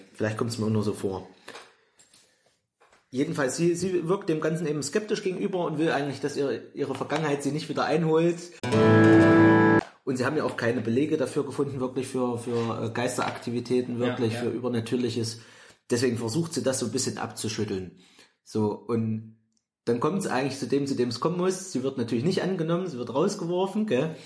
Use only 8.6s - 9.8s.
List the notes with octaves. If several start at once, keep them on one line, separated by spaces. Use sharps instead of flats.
B2
A2 D3 E3 G3 E4
D3
B2
A2 D3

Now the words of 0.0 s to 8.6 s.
Vielleicht kommt es mir auch nur so vor. Jedenfalls, sie, sie wirkt dem Ganzen eben skeptisch gegenüber und will eigentlich, dass ihre, ihre Vergangenheit sie nicht wieder einholt.